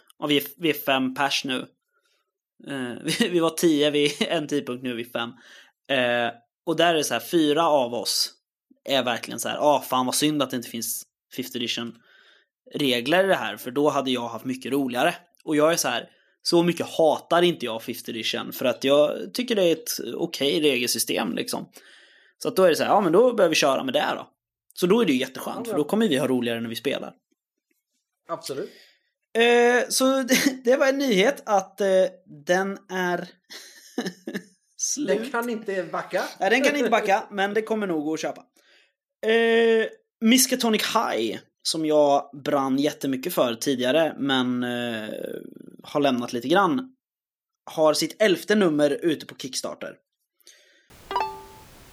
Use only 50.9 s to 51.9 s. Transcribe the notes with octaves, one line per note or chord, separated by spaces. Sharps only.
G4 A5 B5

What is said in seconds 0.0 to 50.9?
ja, vi, är, vi är fem pers nu. Eh, vi, vi var tio vid en tidpunkt, nu är vi fem. Eh, och där är det så här, fyra av oss är verkligen så här, ah fan vad synd att det inte finns 5th edition regler i det här, för då hade jag haft mycket roligare. Och jag är så här, så mycket hatar inte jag 5th edition, för att jag tycker det är ett okej regelsystem liksom. Så att då är det så här, ja men då behöver vi köra med det då. Så då är det ju jätteskönt, för då kommer vi ha roligare när vi spelar. Absolut. Eh, så det, det var en nyhet att eh, den är slut. Den kan inte backa. Nej, den kan inte backa, men det kommer nog att köpa. Eh, Miskatonic High, som jag brann jättemycket för tidigare, men eh, har lämnat lite grann, har sitt elfte nummer ute på Kickstarter.